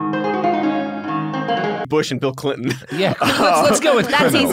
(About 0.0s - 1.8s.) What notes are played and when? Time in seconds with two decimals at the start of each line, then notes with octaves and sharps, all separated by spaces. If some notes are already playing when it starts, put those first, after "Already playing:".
Already playing: G#2 D#3
0.13 C5
0.24 G#4
0.33 F#4
0.44 F4
0.53 D#4
0.63 C#4
1.04 G#2 D#3
1.33 C4
1.48 A#3
1.57 F#3
1.64 G#3